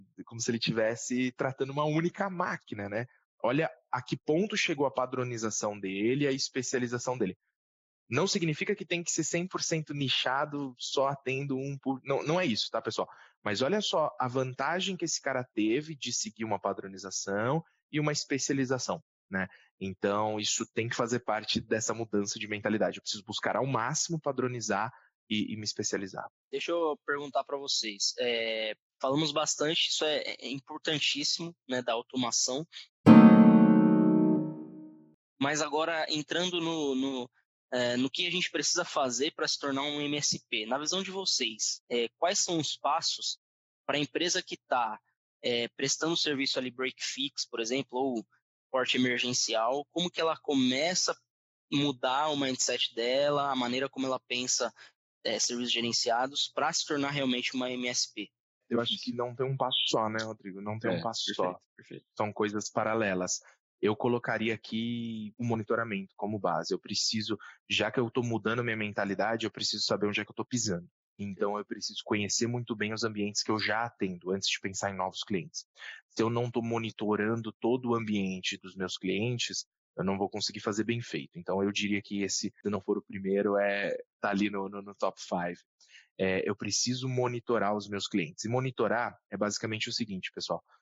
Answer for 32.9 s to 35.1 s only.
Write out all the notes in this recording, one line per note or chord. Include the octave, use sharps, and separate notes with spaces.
D#3 F#3 A3 A#3 C4 D#4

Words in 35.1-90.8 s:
mas agora entrando no, no é, no que a gente precisa fazer para se tornar um MSP. Na visão de vocês, é, quais são os passos para a empresa que está é, prestando serviço ali break fix, por exemplo, ou porte emergencial, como que ela começa a mudar o mindset dela, a maneira como ela pensa é, serviços gerenciados para se tornar realmente uma MSP? Eu acho que não tem um passo só, né, Rodrigo? Não tem é, um passo perfeito, só. Perfeito. São coisas paralelas eu colocaria aqui o monitoramento como base. Eu preciso, já que eu estou mudando minha mentalidade, eu preciso saber onde é que eu estou pisando. Então eu preciso conhecer muito bem os ambientes que eu já atendo antes de pensar em novos clientes. Se eu não estou monitorando todo o ambiente dos meus clientes, eu não vou conseguir fazer bem feito. Então eu diria que esse, se não for o primeiro, é tá ali no, no, no top 5. É, eu preciso monitorar os meus clientes. E monitorar é basicamente o seguinte, pessoal.